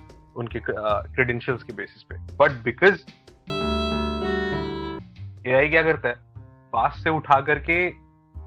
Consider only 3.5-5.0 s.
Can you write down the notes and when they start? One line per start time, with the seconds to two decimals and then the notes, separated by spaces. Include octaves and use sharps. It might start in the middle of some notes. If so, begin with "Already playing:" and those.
Already playing: D3 G3 E5
3.61 D2
3.91 D2
4.22 G3 F#4
4.52 D3 E4